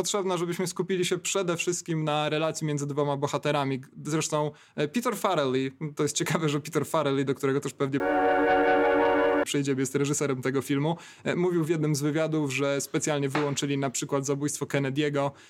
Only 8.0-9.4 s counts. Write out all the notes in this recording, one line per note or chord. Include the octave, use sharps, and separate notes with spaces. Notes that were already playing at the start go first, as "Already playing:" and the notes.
Already playing: D4 F#4 A#4 C#5
F#5
G#5
A#5
B5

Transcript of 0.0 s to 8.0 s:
potrzebna, żebyśmy skupili się przede wszystkim na relacji między dwoma bohaterami. Zresztą e, Peter Farrelly, to jest ciekawe, że Peter Farrelly, do którego też pewnie